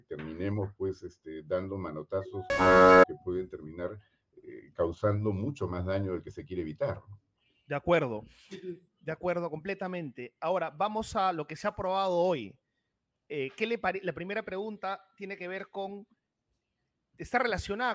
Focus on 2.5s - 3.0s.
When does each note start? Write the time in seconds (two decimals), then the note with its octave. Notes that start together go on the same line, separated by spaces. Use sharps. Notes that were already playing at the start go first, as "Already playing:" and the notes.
Already playing: C#5
2.58 F#2